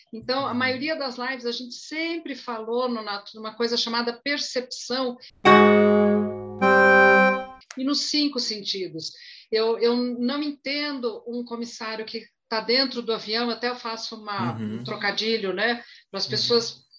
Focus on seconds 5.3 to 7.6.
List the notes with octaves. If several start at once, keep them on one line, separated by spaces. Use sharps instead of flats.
G#2 G#3 F#4 F#5
G3 C4 G5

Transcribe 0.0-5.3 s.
Então, a uhum. maioria das lives a gente sempre falou, Nonato, numa coisa chamada percepção